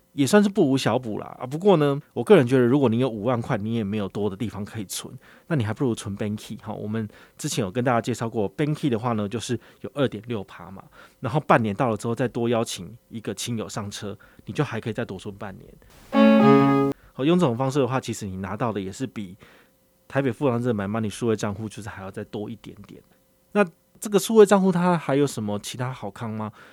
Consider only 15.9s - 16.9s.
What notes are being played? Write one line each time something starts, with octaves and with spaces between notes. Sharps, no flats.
A3 C#4
C#3 G#4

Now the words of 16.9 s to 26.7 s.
好，用这种方式的话，其实你拿到的也是比 台北富邦这买 Money 数位账户就是还要再多一点点。那这个数位账户它还有什么其他好康吗？